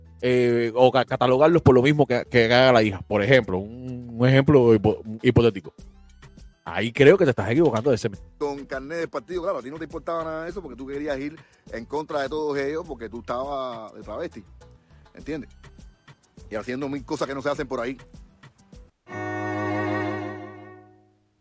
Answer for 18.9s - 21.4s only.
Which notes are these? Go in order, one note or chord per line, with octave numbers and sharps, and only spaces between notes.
G#2 F#4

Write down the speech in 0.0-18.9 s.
eh, o ca- catalogarlos por lo mismo que, haga la hija. Por ejemplo, un, ejemplo hipo- hipotético. Ahí creo que te estás equivocando de ese. con carnet del partido, claro, a ti no te importaba nada de eso porque tú querías ir en contra de todos ellos porque tú estabas de travesti, ¿entiendes? Y haciendo mil cosas que no se hacen por ahí.